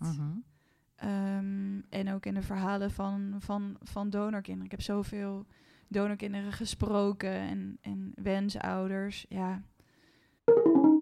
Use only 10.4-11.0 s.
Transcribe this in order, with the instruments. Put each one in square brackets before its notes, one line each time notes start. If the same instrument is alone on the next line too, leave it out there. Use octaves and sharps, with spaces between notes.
[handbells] A#4
G#4
E4
C#4
D#4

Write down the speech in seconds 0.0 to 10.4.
mhm. Ehm, en ook in de verhalen van, van, van donorkinderen. Ik heb zoveel donorkinderen gesproken en, en wensouders. Ja.